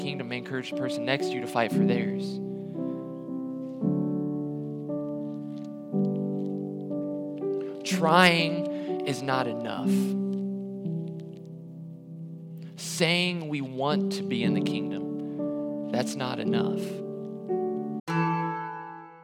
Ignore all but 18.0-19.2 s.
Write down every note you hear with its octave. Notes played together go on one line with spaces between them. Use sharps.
E3 A4